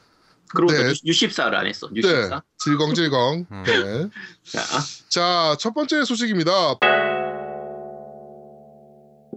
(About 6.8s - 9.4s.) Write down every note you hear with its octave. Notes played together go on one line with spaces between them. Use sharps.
D2 G#3 F#4 E5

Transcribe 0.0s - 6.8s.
그리고 네. 또 64를 안 했어. 네, 64. 질겅질겅. 음. 네. 자, 자, 첫 번째 소식입니다.